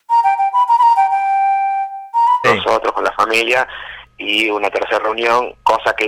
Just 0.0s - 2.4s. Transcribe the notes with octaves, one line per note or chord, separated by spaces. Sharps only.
A#5
G5
G5
B5
A#5
B5
A#5
G5
G5
A#5
B5